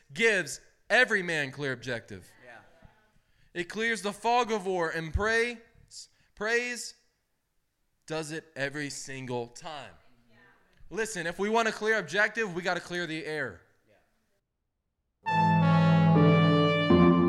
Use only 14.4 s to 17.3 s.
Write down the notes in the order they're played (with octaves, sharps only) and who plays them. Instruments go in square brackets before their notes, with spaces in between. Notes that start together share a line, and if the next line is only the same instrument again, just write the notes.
[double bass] G#2 E3 [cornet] A5
[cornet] C#4
[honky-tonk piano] D3 [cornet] D5
[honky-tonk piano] F2 F3 C6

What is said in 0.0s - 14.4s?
gives every man clear objective. Yeah. It clears the fog of war, and praise, praise does it every single time. Listen, if we want a clear objective, we got to clear the air. Yeah.